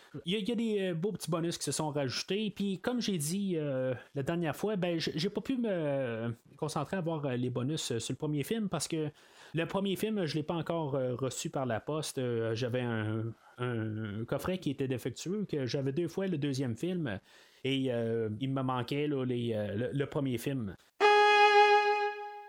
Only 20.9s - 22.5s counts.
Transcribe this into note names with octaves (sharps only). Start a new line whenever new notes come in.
G#4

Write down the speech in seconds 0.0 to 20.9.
il y, a, des euh, beaux petits bonus qui se sont rajoutés. Puis, comme j'ai dit euh, la dernière fois, ben, j'ai pas pu me concentrer à voir euh, les bonus sur le premier film parce que le premier film, je l'ai pas encore reçu par la poste. J'avais un, coffret qui était défectueux, que j'avais deux fois le deuxième film et il me manquait le, premier film.